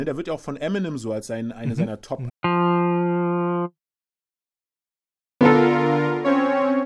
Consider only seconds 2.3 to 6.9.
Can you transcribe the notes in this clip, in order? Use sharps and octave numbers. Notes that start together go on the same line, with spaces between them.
F3
D3 B3 F4 A4 A#4
C4 C#4 C#5